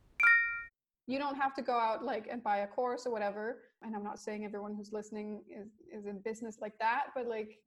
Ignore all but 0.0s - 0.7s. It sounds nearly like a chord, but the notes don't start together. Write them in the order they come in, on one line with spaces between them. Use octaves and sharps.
D7 F6 A#6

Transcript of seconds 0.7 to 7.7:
You don't have to go out like and buy a course or whatever. And i'm not saying everyone who's listening is is in business like that but like